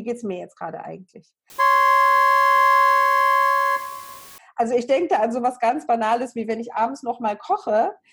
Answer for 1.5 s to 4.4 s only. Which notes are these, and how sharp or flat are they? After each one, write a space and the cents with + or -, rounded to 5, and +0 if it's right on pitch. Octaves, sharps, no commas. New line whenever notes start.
C#5 +0 C6 -10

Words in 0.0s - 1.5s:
geht's mir jetzt gerade eigentlich?